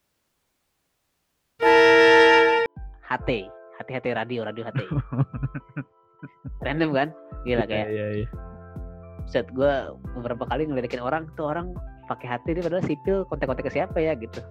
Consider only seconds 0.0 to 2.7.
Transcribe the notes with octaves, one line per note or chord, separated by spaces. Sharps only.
E4 A#4 A5